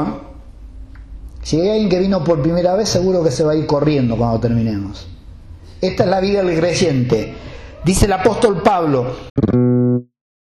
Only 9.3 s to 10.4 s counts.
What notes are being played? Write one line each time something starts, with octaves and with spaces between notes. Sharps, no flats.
C#3
A2
G2
B2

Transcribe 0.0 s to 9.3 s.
¿eh? Si hay alguien que vino por primera vez, seguro que se va a ir corriendo cuando terminemos. Esta es la vida del creyente. Dice el apóstol Pablo,